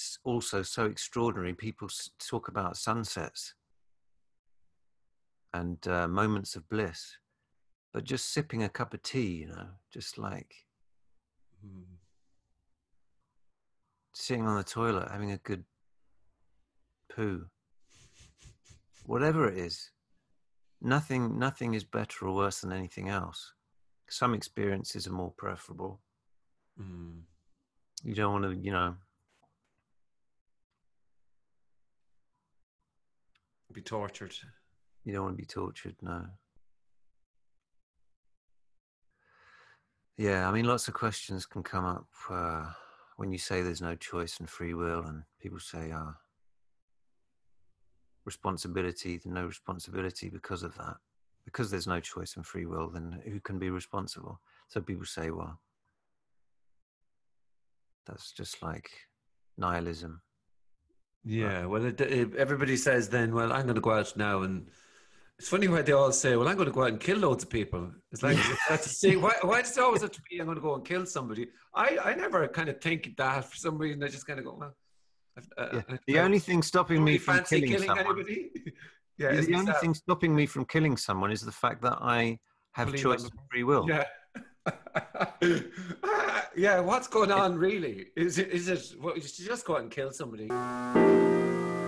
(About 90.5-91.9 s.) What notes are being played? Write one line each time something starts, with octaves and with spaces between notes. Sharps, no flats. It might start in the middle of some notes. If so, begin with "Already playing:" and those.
Already playing: B2
F3 A#3 D#4 G4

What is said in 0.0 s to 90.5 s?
also so extraordinary people talk about sunsets and uh, moments of bliss but just sipping a cup of tea you know just like sitting on the toilet having a good poo. Whatever it is nothing nothing is better or worse than anything else. Some experiences are more preferable. You don't want to you know Be tortured. you don't want to be tortured no. Yeah i mean lots of questions can come up uh, when you say there's no choice and free will and people say uh, responsibility no responsibility because of that. Because there's no choice and free will then who can be responsible? So people say well that's just like nihilism Yeah, well, it, it, everybody says then, well, I'm going to go out now and. It's funny why they all say, well, I'm going to go out and kill loads of people. It's like, that's a say, why, why does it always have to be, I'm going to go and kill somebody? I, I never kind of think that for some reason. I just kind of go, well. I've- Uh, yeah. The only thing stopping me from fancy killing, someone anybody. yeah, the only that- thing stopping me from killing someone is the fact that i have Believe choice and free will Yeah. yeah, what's going on really? Is it is it what you should just go out and kill somebody?